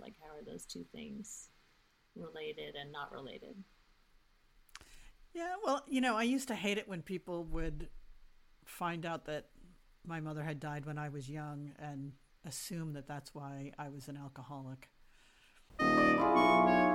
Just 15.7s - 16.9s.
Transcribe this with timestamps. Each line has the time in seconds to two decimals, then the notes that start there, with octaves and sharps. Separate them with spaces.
15.79 D#1 D#5
15.97 D5
16.18 E4 F4 G#4
16.35 B1 C#6
16.66 C#5